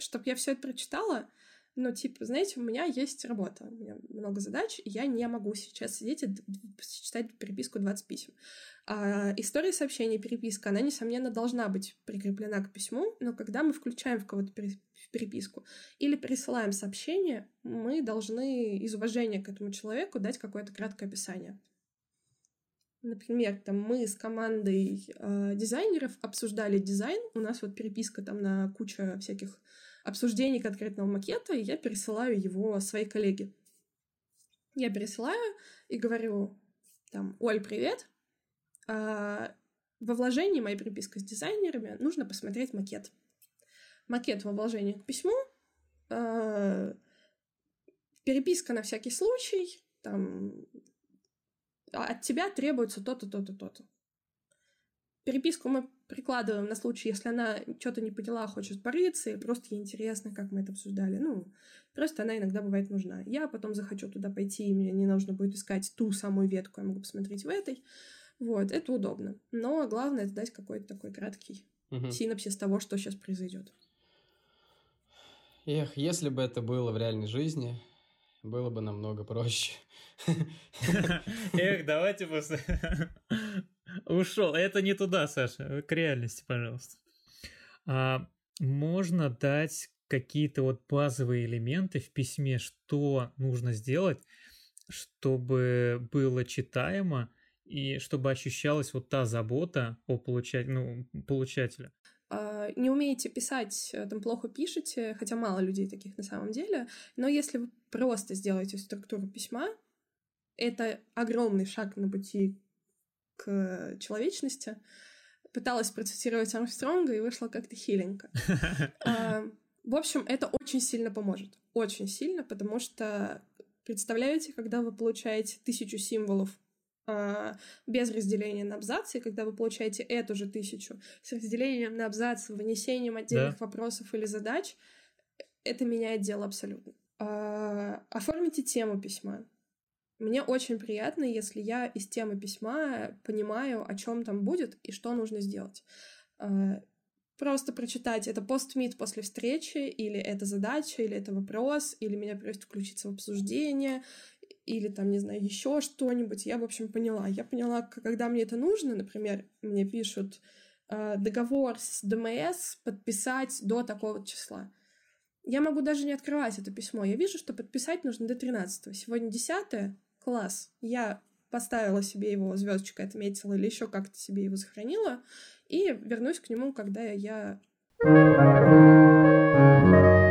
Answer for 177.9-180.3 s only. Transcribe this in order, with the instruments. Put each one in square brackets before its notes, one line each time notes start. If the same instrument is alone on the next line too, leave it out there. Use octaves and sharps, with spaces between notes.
[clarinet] A#4
[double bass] D#3 [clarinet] C5
[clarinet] C#5
C5
[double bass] C#3 [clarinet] F5
[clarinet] D#5
C#5
A#4
[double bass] D#3 [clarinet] C5
[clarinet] C#5
[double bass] C#3
[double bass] F#2 [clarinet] C#5
[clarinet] D#5
D#5